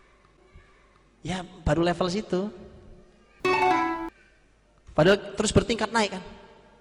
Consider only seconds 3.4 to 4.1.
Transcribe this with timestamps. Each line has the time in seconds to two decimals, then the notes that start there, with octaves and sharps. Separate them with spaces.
3.45 F#4
3.53 A5
3.62 F#5
3.70 E4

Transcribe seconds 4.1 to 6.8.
Padahal terus bertingkat naik kan.